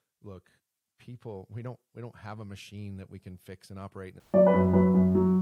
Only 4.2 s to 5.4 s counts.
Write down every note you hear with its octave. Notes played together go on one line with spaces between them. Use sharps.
F#3 D5
B4
F#2
F#3 B4
F#2
F#3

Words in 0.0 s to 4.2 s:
"Look, people, we don't we don't have a machine that we can fix and operate, and